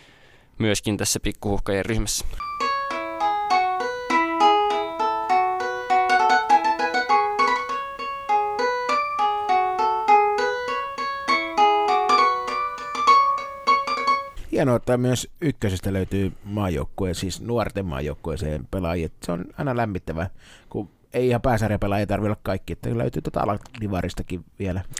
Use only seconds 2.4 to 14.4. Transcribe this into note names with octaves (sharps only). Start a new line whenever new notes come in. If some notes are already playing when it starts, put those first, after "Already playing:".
Already playing: D6
C#5
E4
G#4
F#4 C#6
B4
E4 B5
G#4
E4
A4
F#4
B4
F#4
F#5
A4
F#5
E4 G#5
A5
B4 G#5
F#5
G#4 C#6
B4 C#6
B5
C#6
C#5
C#5
G#4
B4
D5 D6
G#4
F#4
A4
G#4
B4
C#5
C#5
E4 C#6
G#4
F#4 D6
D6
B4 C#6
D5 D6
D5
D6
C#5 C#6
C#5
C#5 C#6
D6
C#5
C#6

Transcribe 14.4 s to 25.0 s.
Hienoa, että myös ykkösestä löytyy maajoukkue, siis nuorten maajoukkueeseen pelaajia. Se on aina lämmittävä, kun ei ihan pääsarjapelaajia tarvitse olla kaikki, että löytyy tota aladivaristakin vielä.